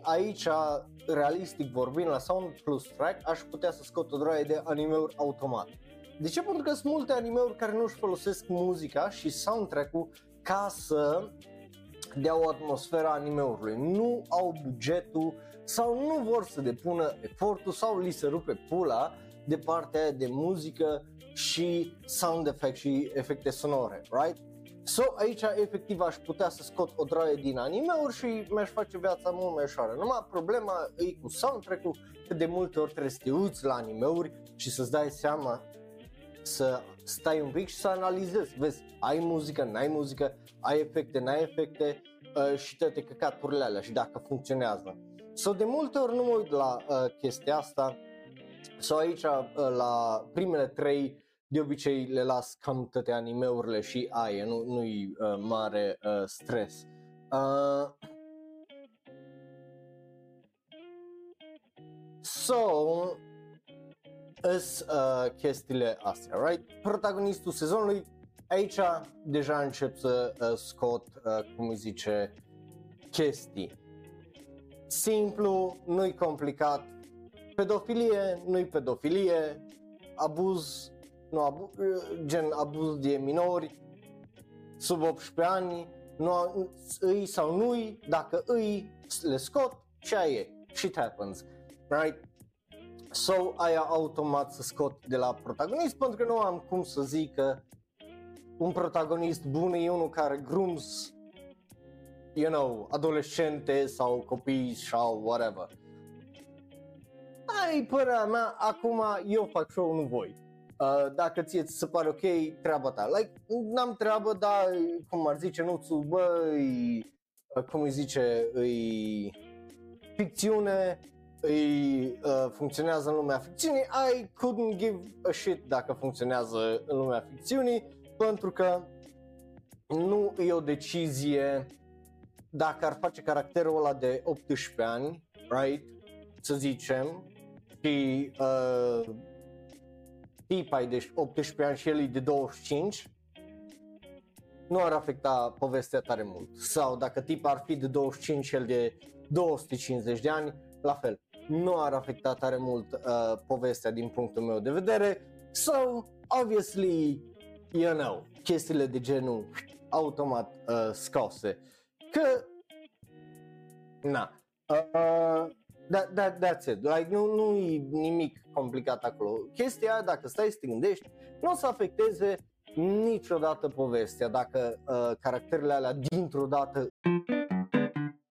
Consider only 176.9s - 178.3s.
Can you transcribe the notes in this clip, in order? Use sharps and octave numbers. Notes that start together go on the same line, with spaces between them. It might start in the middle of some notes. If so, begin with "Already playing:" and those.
F3
B3 D4
F#2
D3 G#3 B3 D4
D3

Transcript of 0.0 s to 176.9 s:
aici, realistic vorbind, la Sound Plus Track, aș putea să scot o draie de anime-uri automat. De ce? Pentru că sunt multe anime-uri care nu își folosesc muzica și soundtrack-ul ca să dea o atmosferă anime-ului. Nu au bugetul sau nu vor să depună efortul sau li se rupe pula de partea de muzică și sound effect și efecte sonore, right? So, aici efectiv aș putea să scot o draie din anime-uri și mi-aș face viața mult mai ușoară. Numai problema e cu soundtrack-ul, că de multe ori trebuie să te uiți la anime-uri și să-ți dai seama să stai un pic și să analizezi, vezi, ai muzică, n-ai muzică, ai efecte, n-ai efecte uh, și toate căcaturile alea și dacă funcționează. So, de multe ori nu mă uit la uh, chestia asta, sau so, aici uh, la primele trei de obicei le las cam toate animeurile și aia, nu, nu-i uh, mare uh, stres. Uh, so, îs uh, chestiile astea, right? Protagonistul sezonului, aici deja încep să uh, scot, uh, cum îi zice, chestii. Simplu, nu-i complicat, pedofilie, nu-i pedofilie, abuz, nu abu, uh, gen abuz de minori, sub 18 ani, nu îi sau nu-i, dacă îi, le scot și aia e, shit happens, right? So, aia automat să scot de la protagonist pentru că nu am cum să zic că un protagonist bun e unul care grooms, you know, adolescente sau copii sau whatever. Ai părerea mea, acum eu fac show, nu voi. Uh, dacă ție ți se pare ok, treaba ta. Like, n-am treabă, dar cum ar zice Nuțu, băi, cum îi zice, îi ficțiune, îi uh, funcționează în lumea ficțiunii, I couldn't give a shit dacă funcționează în lumea ficțiunii, pentru că nu e o decizie dacă ar face caracterul ăla de 18 ani, right, să zicem, și uh, tipa e de 18 ani și el e de 25, nu ar afecta povestea tare mult. Sau dacă tipa ar fi de 25 și el de 250 de ani, la fel nu ar afecta tare mult uh, povestea din punctul meu de vedere. So, obviously, you know, chestiile de genul automat uh, scose. Că, na, uh, that, that, that's it. Like, nu, nu e nimic complicat acolo. Chestia, dacă stai să te gândești, nu o să afecteze niciodată povestea dacă uh, caracterele alea dintr-o dată